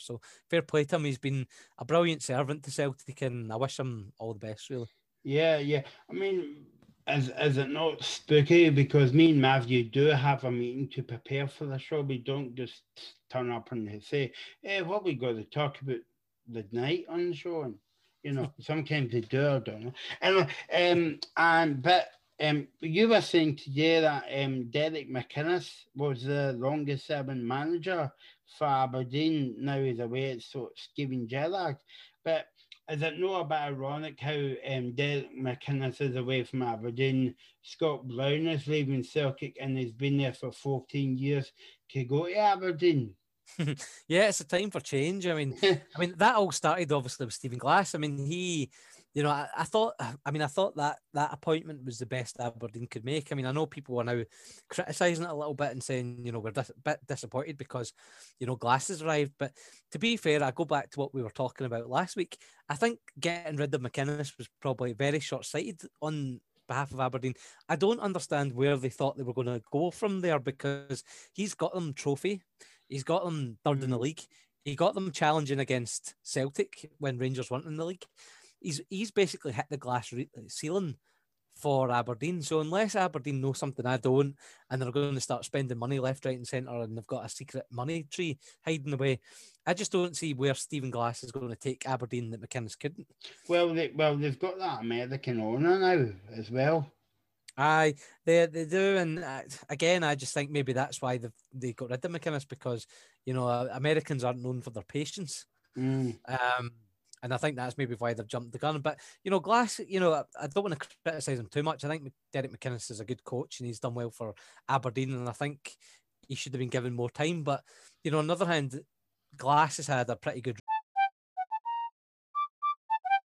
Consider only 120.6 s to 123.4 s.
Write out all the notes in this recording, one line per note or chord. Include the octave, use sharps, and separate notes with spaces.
A5
G5
F#5
A5
A#5
D6
D6
A5
F#5
G5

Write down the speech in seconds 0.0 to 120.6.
So, fair play to him. He's been a brilliant servant to Celtic, and I wish him all the best, really. Yeah, yeah. I mean, is is it not spooky because me and Matthew do have a meeting to prepare for the show? We don't just turn up and say, "Hey, what we got to talk about the night on the show?" And you know, sometimes they do. I don't know. Anyway, um, and but um, you were saying today that um, Derek McInnes was the longest serving manager for Aberdeen. Now he's away so Steven Gerrard, but is it not a bit ironic how um, Derek McInnes is away from Aberdeen, Scott Brown is leaving Celtic and he's been there for 14 years to go to Aberdeen? yeah, it's a time for change. I mean, I mean that all started obviously with Stephen Glass. I mean, he, you know, I, I, thought, I mean, I thought that that appointment was the best Aberdeen could make. I mean, I know people are now criticising it a little bit and saying, you know, we're dis- a bit disappointed because, you know, Glass has arrived. But to be fair, I go back to what we were talking about last week. I think getting rid of McInnes was probably very short sighted on behalf of Aberdeen. I don't understand where they thought they were going to go from there because he's got them trophy. He's got them third mm. in the mm. league. He got them challenging against Celtic when Rangers weren't in the league. He's he's basically hit the glass re- ceiling for Aberdeen. So unless Aberdeen know something I don't, and they're going to start spending money left, right, and centre, and they've got a secret money tree hiding away, I just don't see where Stephen Glass is going to take Aberdeen that McInnes couldn't. Well, they, well, they've got that American owner now as well. Aye, they they do, and uh, again, I just think maybe that's why they they got rid of McInnes because you know Americans aren't known for their patience, mm. um, and I think that's maybe why they've jumped the gun. But you know, Glass, you know, I, I don't want to criticise him too much. I think Derek McInnes is a good coach, and he's done well for Aberdeen, and I think he should have been given more time. But you know, on the other hand, Glass has had a pretty good